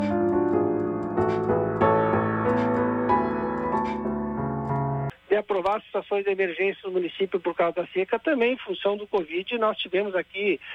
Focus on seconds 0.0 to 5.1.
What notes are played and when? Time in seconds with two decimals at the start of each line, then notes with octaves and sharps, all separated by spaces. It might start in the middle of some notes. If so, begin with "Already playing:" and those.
Already playing: G#2 D4
0.10 F4
0.20 F3
0.32 D4 F#4
0.53 A1 F4 G#4
0.85 F3
1.17 A1 F#4 A4
1.48 A1 G#4 B4
1.81 A1 A4 C#5
2.13 A1
2.45 B3
2.76 B3
3.09 D2 G#5 B5
3.41 B3
3.64 B5
3.72 D2 A5 C#6
4.05 D2
4.37 C#3
4.69 C#3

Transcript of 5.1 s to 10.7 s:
de aprovar situações de emergência no município por causa da seca, também em função do Covid, nós tivemos aqui